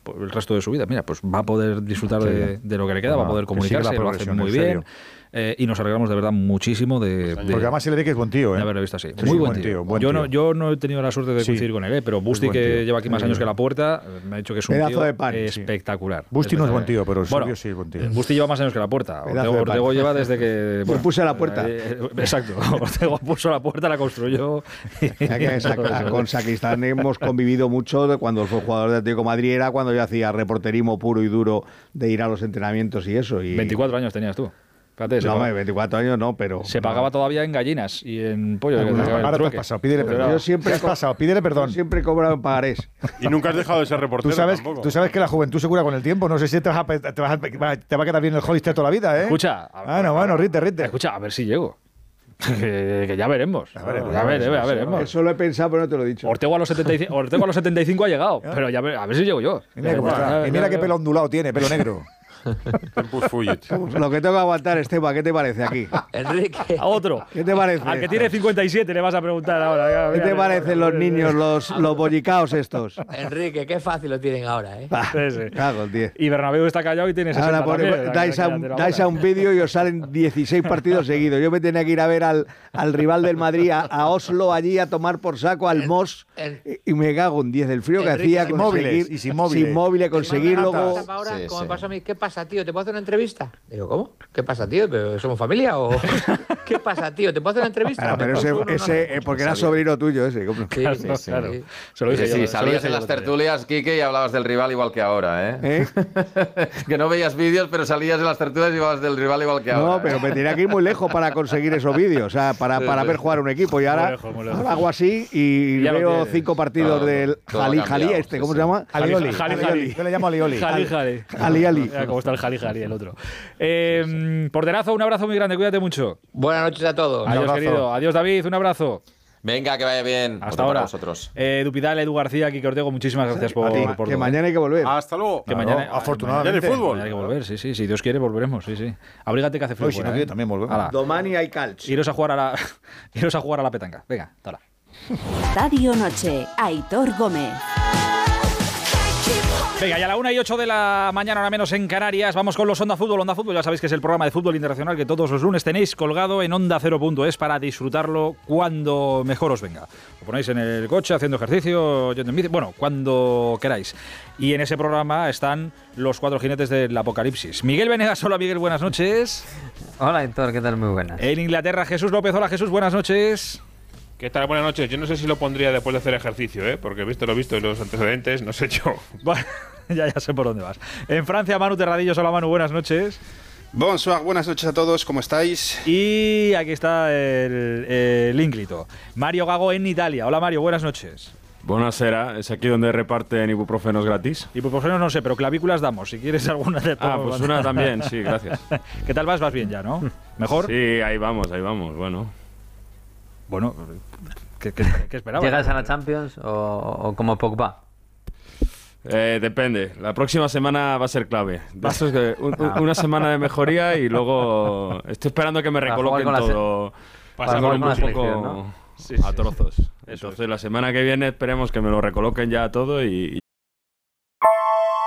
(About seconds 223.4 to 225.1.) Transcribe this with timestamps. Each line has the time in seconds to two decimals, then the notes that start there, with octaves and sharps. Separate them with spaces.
224.42 E5 A5 C6 C#6